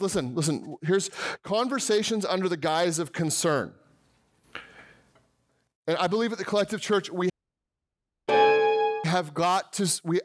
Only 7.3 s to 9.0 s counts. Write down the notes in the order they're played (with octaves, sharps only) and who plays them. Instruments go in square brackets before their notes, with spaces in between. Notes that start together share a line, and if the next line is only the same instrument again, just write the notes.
[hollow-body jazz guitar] A4 C5 D5 [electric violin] G#5